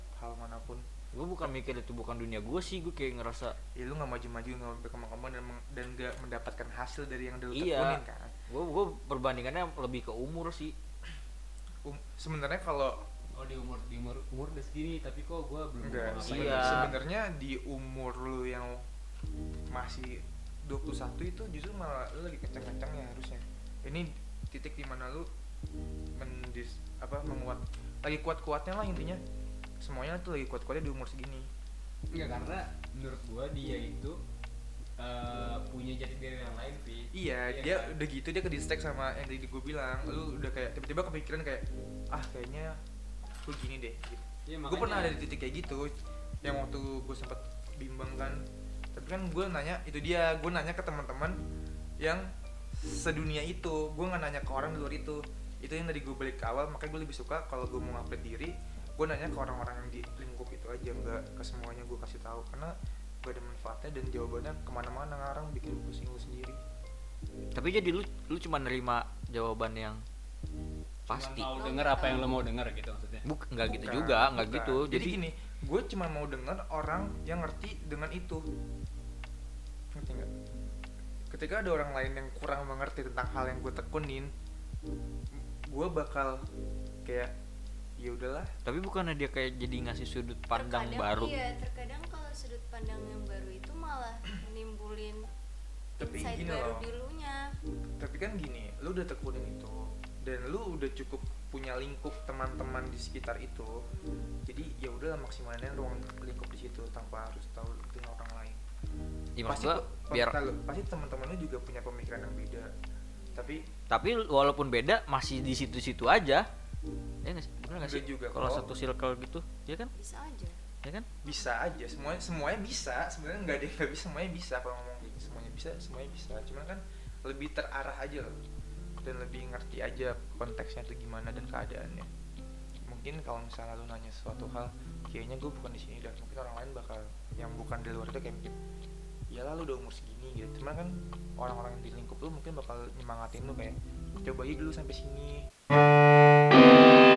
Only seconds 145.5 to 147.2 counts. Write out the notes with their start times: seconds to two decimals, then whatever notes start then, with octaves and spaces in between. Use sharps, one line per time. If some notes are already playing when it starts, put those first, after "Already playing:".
145.71 D3
146.51 B3 C4 E4 G4 D#5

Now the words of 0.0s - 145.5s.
hal mana pun. Gue bukan mikir itu bukan dunia gue sih gue kayak ngerasa ya lu nggak maju-maju nggak berkembang-kembang dan dan nggak mendapatkan hasil dari yang dulu Iya. tekunin kan? Gue gue perbandingannya lebih ke umur sih. Um, sebenarnya kalau oh di umur di umur umur udah segini tapi kok gue belum enggak. Iya. sebenarnya di umur lu yang masih 21 itu justru malah lu lagi kencang-kencangnya harusnya. Ini titik di mana lu mendis apa menguat lagi kuat-kuatnya lah intinya. Semuanya tuh lagi kuat-kuatnya di umur segini. Enggak karena menurut gua dia itu eh, punya jati diri yang lain Vi iya Iya dia kan? udah gitu dia ke distract sama yang tadi gue bilang. Lu udah kayak tiba-tiba kepikiran kayak ah kayaknya gue gini deh gitu. Iya, gue pernah ada di titik kayak gitu yang waktu gue sempet bimbang kan. Tapi kan gue nanya itu dia gue nanya ke teman-teman yang sedunia itu. Gue nggak nanya ke orang di luar itu. Itu yang dari gue balik ke awal makanya gue lebih suka kalau gue mau update diri gue nanya ke orang-orang yang di lingkup itu aja nggak ke semuanya gue kasih tahu. Karena gak ada manfaatnya dan jawabannya ke mana-mana ngarang bikin pusing lu sendiri. Tapi jadi lu lu cuma nerima jawaban yang pasti. Mau denger apa yang lo mau denger gitu maksudnya? Buk, nggak gitu juga nggak gitu. Jadi, gini gue cuma mau denger orang yang ngerti dengan itu. Ngerti nggak? Ketika ada orang lain yang kurang mengerti tentang hal yang gue tekunin gue bakal kayak ya udahlah. Tapi bukannya dia kayak jadi ngasih sudut pandang Terkadang baru? iya terkadang kalau sudut pandang yang baru itu malah menimbulin Tapi gini baru loh. tapi kan gini lu udah tekunin itu dan lu udah cukup punya lingkup teman-teman di sekitar itu jadi ya udahlah maksimalin ruang lingkup di situ tanpa harus tahu dengan orang lain. Ya, pasti gua, biar lu, pasti teman-temannya juga punya pemikiran yang beda. Tapi tapi walaupun beda masih di situ-situ aja. Ya nggak sih? Nggak Enggak sih? juga, kalau satu circle gitu ya kan? Bisa aja. Ya kan? Bisa aja semuanya semuanya bisa. Sebenarnya nggak ada yang nggak bisa semuanya bisa. Kalau ngomong gitu semuanya bisa semuanya bisa. Cuman kan lebih terarah aja loh dan lebih ngerti aja konteksnya itu gimana dan keadaannya. Mungkin kalau misalnya lu nanya suatu hal kayaknya gue bukan di sini dan mungkin orang lain bakal yang bukan di luar itu kayak mikir ya lu udah umur segini gitu. Cuman kan orang-orang yang di lingkup lu mungkin bakal nyemangatin lu kayak coba aja dulu sampai sini.